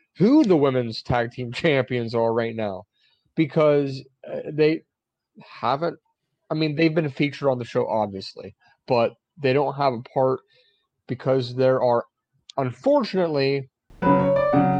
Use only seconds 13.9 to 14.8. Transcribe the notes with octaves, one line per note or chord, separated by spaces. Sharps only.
C#3 F#3 B4
C#5
D5
C#3 F#3 F#5